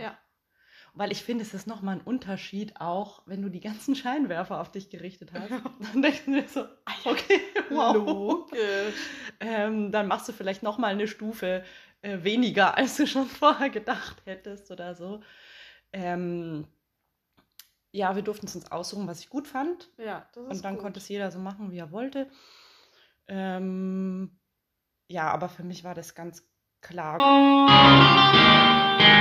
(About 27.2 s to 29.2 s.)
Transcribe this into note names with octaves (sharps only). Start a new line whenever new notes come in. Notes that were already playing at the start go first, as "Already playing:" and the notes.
Already playing: C#4
C#2 C#3 G3 G#4
F4
F4
G4
G4
D#2 D#3 G#3 G4
D#3 G#3